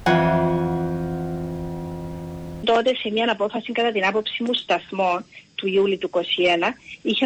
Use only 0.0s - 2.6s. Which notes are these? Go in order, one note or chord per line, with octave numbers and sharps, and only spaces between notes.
F2 E3 F#5 G#5